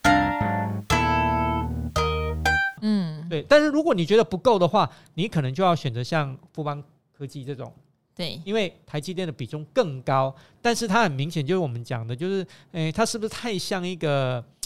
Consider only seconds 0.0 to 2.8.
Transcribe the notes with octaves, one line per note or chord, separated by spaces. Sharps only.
C2 F2 D4 F5 A#5
G#2 F#3
D#2 A#2 B3 E4 A4
D#2 A#4 D#5
G5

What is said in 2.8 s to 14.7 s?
嗯，对。但是如果你觉得不够的话，你可能就要选择像富邦科技这种。对，因为台积电的比重更高，但是它很明显就是我们讲的，就是诶，它是不是太像一个